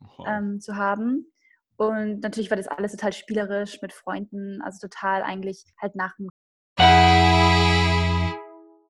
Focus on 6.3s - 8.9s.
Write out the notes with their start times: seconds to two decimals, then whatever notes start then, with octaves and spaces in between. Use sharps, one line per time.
6.79 F2 E4 G#4 F#5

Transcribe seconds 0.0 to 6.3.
ähm, zu haben. Und natürlich war das alles total spielerisch mit Freunden, also total eigentlich halt nach dem